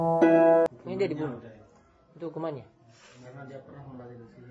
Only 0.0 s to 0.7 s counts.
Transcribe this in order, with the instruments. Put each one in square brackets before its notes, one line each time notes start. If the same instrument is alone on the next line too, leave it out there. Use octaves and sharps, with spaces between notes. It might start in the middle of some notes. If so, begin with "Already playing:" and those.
Already playing: [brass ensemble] E3
[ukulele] E4 B4 E5